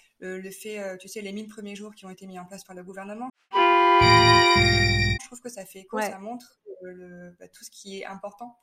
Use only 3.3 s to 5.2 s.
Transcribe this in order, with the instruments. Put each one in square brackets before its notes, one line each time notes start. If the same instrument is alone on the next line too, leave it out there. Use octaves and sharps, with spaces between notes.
[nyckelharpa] F4 G4 [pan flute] B5
[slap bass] D#1 A2 E3 [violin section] A#6 D7
[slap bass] B1 G#2 G3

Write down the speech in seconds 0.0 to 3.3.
le, fait, tu sais, les 1000 premiers jours qui ont été mis en place par le gouvernement.